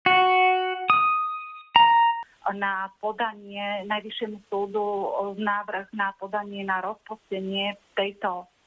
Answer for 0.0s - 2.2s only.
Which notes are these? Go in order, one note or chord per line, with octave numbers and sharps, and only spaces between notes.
F#4
D#6
A#5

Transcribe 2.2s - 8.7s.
na podanie Najvyššiemu súdu návrh na podanie na rozpustenie tejto